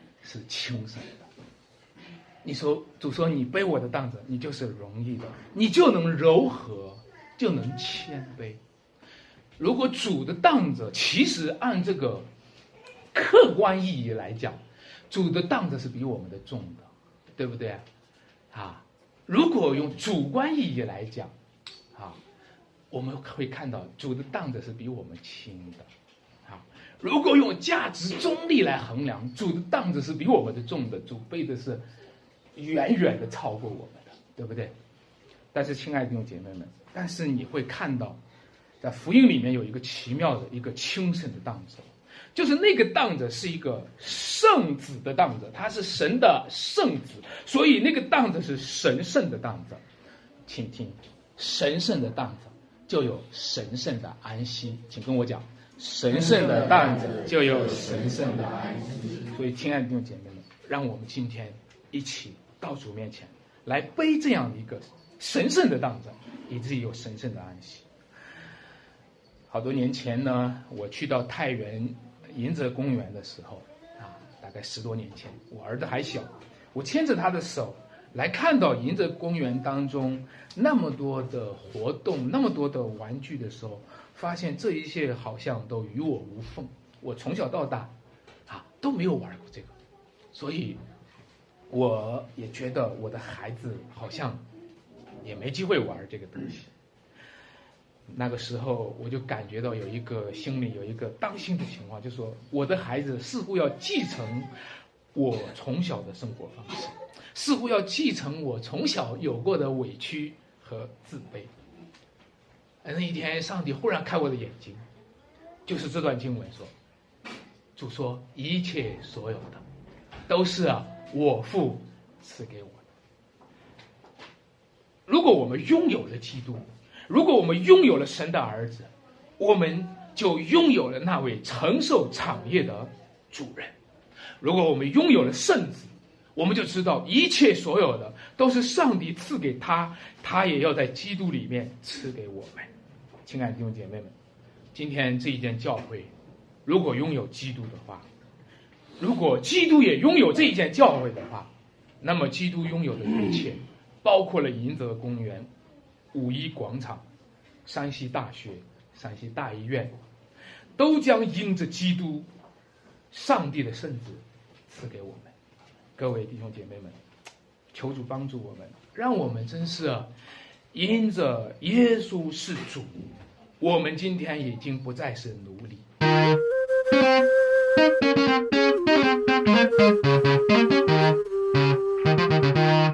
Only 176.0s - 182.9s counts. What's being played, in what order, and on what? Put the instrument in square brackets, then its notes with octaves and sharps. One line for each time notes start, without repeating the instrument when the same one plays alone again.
[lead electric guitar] D#3 [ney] F4
[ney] A#4
C5
C5
C5
[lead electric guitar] C#4
C4
D#4
[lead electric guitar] C#4 [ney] A#4
[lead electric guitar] C#4
C4
[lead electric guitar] C#4 [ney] G#4
[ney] F4
[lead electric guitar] D#4
[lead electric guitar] C#4 [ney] G4
[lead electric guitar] C4 [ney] G#4
[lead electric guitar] C4
G#3
[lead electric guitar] A#3 [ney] C5
[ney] A#4
[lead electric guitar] G#3
[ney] G#4
[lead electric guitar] C#3 [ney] G#4
[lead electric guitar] C#3
G#3
[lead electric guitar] A#3 [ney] G4
[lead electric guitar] C#4
D#3
[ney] G4
G#4
G#4
G4
[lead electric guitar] C#3
D#3
F3
D#3
C#3
[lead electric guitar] D#3 [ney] F4